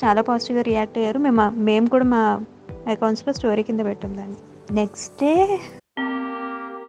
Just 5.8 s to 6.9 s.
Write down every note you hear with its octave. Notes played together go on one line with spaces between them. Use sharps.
A#3 C4 G4 A#4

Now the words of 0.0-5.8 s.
చాలా పాజిటివ్గా రియాక్ట్ అయ్యారు. మేము మేము కూడా మా అకౌంట్స్లో స్టోరీ కింద పెట్టాం దాన్ని. నెక్స్ట్ డే